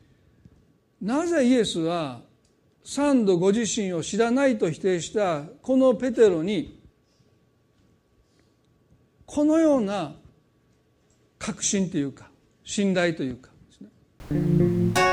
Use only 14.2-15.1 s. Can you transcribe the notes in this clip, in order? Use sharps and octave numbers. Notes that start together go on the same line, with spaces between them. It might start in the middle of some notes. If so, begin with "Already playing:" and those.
D3 F3
A2 F3
F#4 C#5 G#5